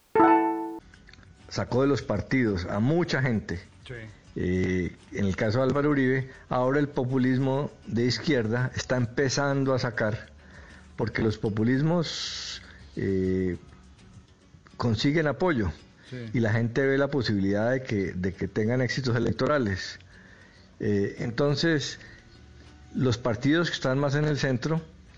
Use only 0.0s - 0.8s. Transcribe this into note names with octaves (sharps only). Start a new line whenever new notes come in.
E4 A4 F#5 A5